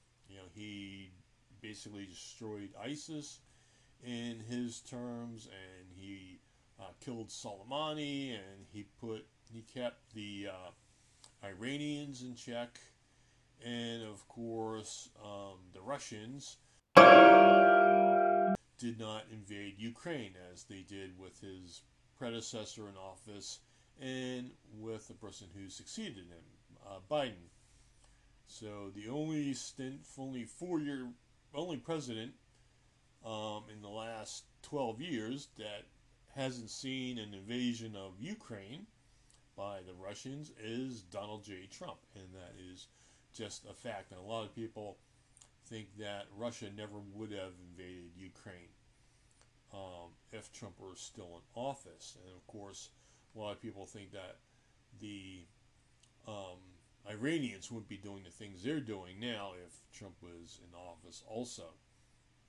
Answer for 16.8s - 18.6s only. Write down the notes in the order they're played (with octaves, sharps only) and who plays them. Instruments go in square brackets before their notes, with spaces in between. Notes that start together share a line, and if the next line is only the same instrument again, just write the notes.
[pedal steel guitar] G3 A#4 [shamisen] E4 C#5 D5 [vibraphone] F4 E5 F5